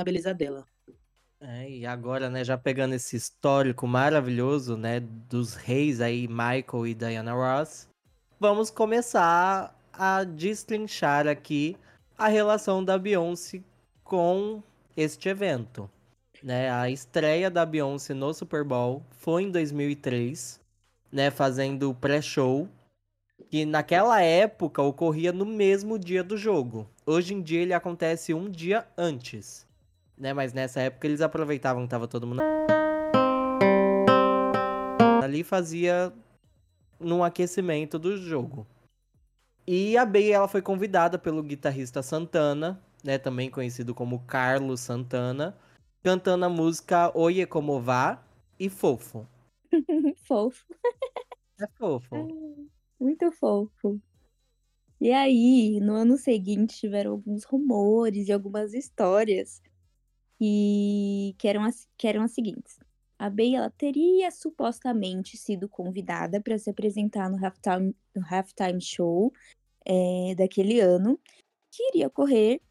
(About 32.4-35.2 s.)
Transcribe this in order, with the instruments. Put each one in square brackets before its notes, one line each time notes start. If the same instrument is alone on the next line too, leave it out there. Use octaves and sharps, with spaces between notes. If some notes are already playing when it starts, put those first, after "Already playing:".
Already playing: [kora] D#4
D#4
C4
G3
C4
C4
A#3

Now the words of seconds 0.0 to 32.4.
a beleza dela. É, e agora, né, já pegando esse histórico maravilhoso, né, dos reis aí, Michael e Diana Ross, vamos começar a destrinchar aqui a relação da Beyoncé com este evento. Né, a estreia da Beyoncé no Super Bowl foi em 2003, né, fazendo o pré-show, que naquela época ocorria no mesmo dia do jogo. Hoje em dia ele acontece um dia antes, né, mas nessa época eles aproveitavam que tava todo mundo